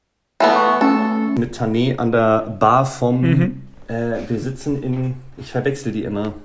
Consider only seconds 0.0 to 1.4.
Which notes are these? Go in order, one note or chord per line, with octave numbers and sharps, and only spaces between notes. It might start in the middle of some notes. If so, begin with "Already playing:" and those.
E3 A3 B3
C#6
A3 C#4 A4